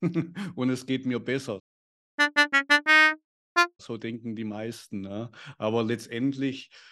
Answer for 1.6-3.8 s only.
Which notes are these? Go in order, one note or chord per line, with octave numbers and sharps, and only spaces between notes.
D4
D4
C#4
D4
D#4
F4